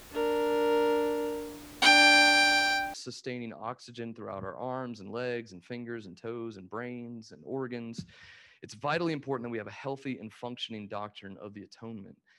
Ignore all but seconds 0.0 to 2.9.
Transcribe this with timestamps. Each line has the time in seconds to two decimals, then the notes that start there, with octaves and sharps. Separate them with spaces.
0.12 D4 A#4
1.82 D4 G5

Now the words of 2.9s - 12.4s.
sustaining oxygen throughout our arms and legs and fingers and toes and brains and organs, it's vitally important that we have a healthy and functioning doctrine of the atonement.